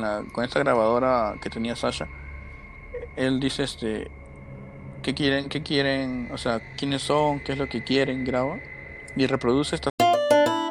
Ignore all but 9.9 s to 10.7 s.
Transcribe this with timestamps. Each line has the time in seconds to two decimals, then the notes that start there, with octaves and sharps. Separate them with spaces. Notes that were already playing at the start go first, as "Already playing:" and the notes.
10.00 F4
10.13 D5
10.30 D4
10.46 E4